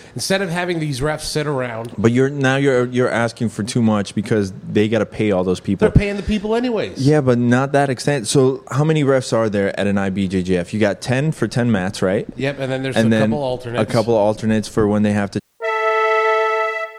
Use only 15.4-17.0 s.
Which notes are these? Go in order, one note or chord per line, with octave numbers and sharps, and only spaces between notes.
A4 E5